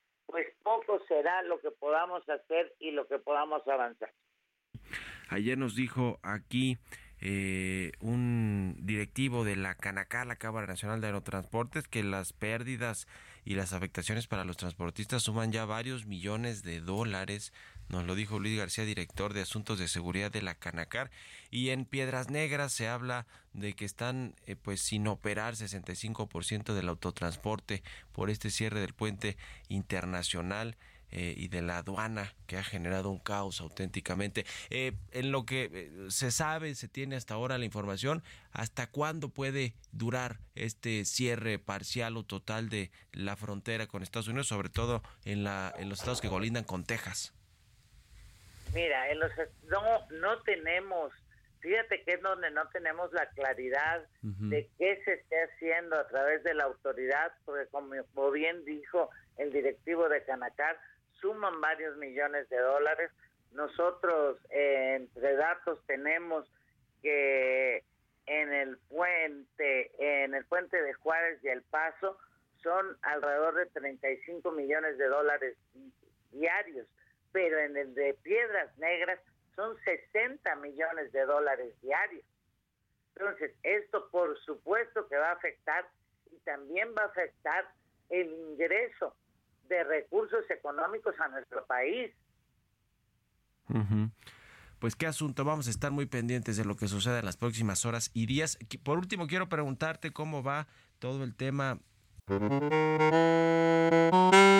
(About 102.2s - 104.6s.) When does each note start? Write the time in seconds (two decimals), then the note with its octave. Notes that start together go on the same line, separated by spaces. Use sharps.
102.30 G2
102.39 G#2
102.49 C#3
102.60 D3
102.70 D#3
102.98 D#3
103.11 E3
103.91 E3
104.12 F#3
104.32 G3